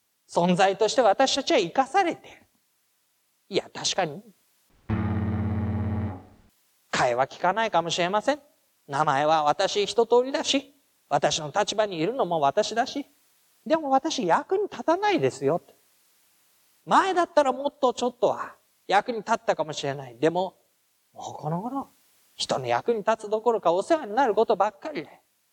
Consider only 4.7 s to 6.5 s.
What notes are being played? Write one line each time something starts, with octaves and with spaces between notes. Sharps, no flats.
F#2 A2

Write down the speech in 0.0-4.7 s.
存在として私たちは生かされている。いや、確かに、